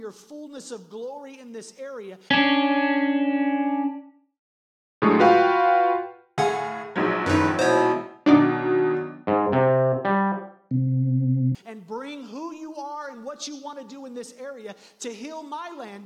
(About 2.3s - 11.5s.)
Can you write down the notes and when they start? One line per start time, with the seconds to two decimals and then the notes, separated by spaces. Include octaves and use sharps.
2.31 C#4 D4
5.02 A2 D3 F#3 G#3 A3
5.19 F4 F#4 B4 F5 G5
6.38 A2 D3 G#4 F5 F#5
6.96 A#1 G#2 F#3
7.26 F#2 A2 D#3 D#4 B4
7.59 B2 E3 B3 C5 C#5
8.26 B2 D#3 F#3 D4 D#4 D5
9.27 G#2
9.52 C3
10.05 G3
10.71 C3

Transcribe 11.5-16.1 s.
and bring who you are and what you want to do in this area to heal my land.